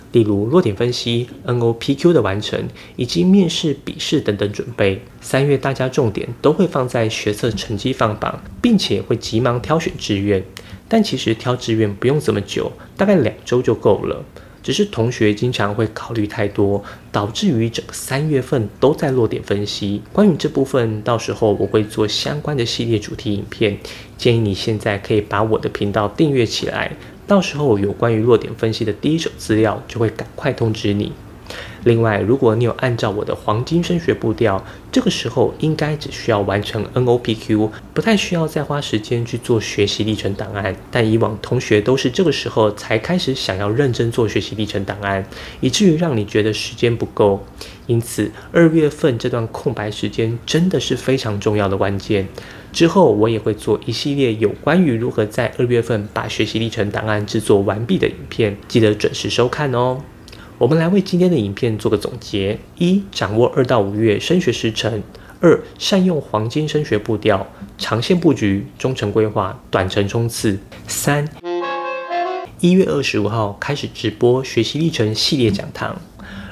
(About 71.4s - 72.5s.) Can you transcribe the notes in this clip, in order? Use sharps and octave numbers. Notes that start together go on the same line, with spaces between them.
F3
C5 C#5 G#5
C5
F4 E5
F#4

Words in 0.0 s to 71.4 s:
例如弱点分析、NOPQ 的完成，以及面试、笔试等等准备。三月大家重点都会放在学测成绩放榜，并且会急忙挑选志愿。但其实挑志愿不用这么久，大概两周就够了。只是同学经常会考虑太多，导致于整个三月份都在落点分析。关于这部分，到时候我会做相关的系列主题影片，建议你现在可以把我的频道订阅起来。到时候有关于落点分析的第一手资料，就会赶快通知你。另外，如果你有按照我的黄金升学步调，这个时候应该只需要完成 NOPQ，不太需要再花时间去做学习历程档案。但以往同学都是这个时候才开始想要认真做学习历程档案，以至于让你觉得时间不够。因此，二月份这段空白时间真的是非常重要的关键。之后我也会做一系列有关于如何在二月份把学习历程档案制作完毕的影片，记得准时收看哦。我们来为今天的影片做个总结：一、掌握二到五月升学时程；二、善用黄金升学步调，长线布局，中程规划，短程冲刺；三、